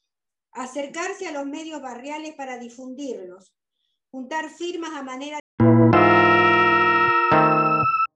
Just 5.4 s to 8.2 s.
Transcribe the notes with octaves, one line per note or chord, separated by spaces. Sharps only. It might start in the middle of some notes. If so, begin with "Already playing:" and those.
A#2 E4 B4
G#2 E3 F4 A#4 E6
D#3 A3 C4